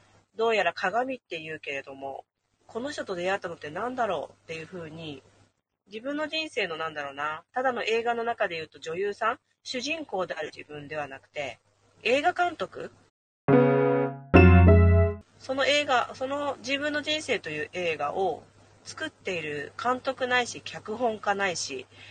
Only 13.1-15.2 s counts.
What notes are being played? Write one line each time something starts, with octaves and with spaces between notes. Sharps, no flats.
C#3 B3
F2 F#3 F4 E7
G#3 E5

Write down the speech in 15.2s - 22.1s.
その映画、その自分の人生という映画を作っている監督ないし、脚本家ないし、